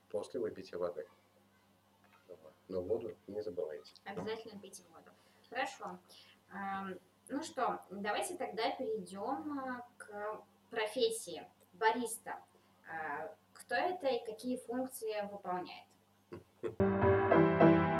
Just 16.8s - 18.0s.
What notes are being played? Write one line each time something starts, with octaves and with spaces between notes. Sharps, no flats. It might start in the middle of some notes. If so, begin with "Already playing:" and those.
Already playing: A1 G2 G3
A1 G2 G3
E3 G3 E4 C5 E5
E3 G3 E4 C5 E5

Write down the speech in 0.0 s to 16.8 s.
после выпития воды. Но воду не забывайте. Обязательно пейте воду. Хорошо. Ну что, давайте тогда перейдем а, к профессии бариста. А, кто это и какие функции выполняет?